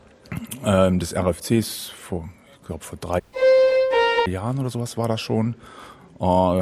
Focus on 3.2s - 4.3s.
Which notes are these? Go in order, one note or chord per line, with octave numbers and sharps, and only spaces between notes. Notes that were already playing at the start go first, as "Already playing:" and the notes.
C5
A#4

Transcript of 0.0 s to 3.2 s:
ähm, des RFCs vor, ich glaube, vor drei